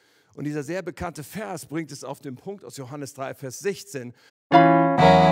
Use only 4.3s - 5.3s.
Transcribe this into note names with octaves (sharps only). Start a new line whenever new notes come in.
E3 C#4 F4 F5 B5
E2 F#3 C#4 E4 A#4 F#5